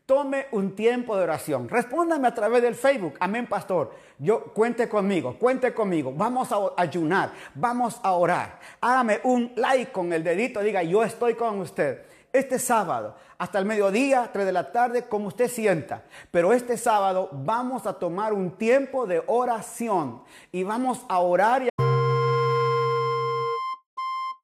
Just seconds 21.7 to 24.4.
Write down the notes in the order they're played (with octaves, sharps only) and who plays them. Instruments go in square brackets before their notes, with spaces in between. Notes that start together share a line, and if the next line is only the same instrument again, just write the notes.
[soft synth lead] C3 [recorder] A#4 [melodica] C6
[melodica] C6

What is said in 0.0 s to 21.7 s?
Tome un tiempo de oración. Respóndame a través del Facebook. Amén, pastor. Yo cuente conmigo, cuente conmigo. Vamos a ayunar, vamos a orar. Hágame un like con el dedito, diga, yo estoy con usted. este sábado, hasta el mediodía, 3 de la tarde, como usted sienta. Pero este sábado vamos a tomar un tiempo de oración y vamos a orar y